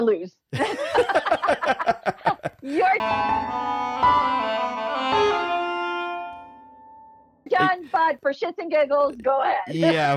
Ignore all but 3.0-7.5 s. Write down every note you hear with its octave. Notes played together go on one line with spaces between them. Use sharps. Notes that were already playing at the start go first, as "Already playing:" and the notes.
Already playing: A3 B5
G#5
A5
B3
C4
D4 B5
C4
A3
B3
A3
D4
C4
G#4 A5
F4
F4